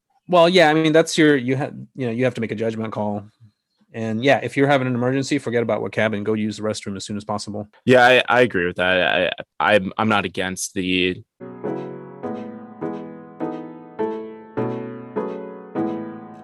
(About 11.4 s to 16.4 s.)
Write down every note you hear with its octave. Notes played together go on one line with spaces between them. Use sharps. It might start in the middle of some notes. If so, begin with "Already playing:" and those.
Already playing: B2 F#3 C#4 G#4
C#3 F#3 B3 E4
A2 G#3 B3
E3 G#3 B3
E3 B3 D#4 A4
A3 E4 A4
B2 A3 C#4 E4
F#3 A3 C#4 G#4 B4
A2 E3 G#3 B3 E4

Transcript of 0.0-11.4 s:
well, yeah, I mean that's your you have you know you have to make a judgment call. And yeah, if you're having an emergency, forget about what cabin. Go use the restroom as soon as possible. Yeah, I, I agree with that. I, I'm I'm not against the